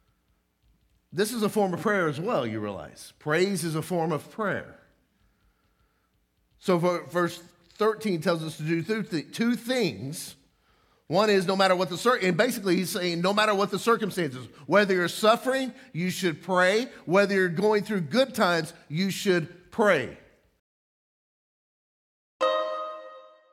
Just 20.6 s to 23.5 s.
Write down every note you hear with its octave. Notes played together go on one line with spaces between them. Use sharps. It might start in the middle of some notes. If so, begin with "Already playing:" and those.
C5 D#5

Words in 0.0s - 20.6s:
This is a form of prayer as well, you realize. Praise is a form of prayer. So, verse 13 tells us to do two things. One is no matter what the cir- and basically he's saying no matter what the circumstances, whether you're suffering, you should pray. Whether you're going through good times, you should pray.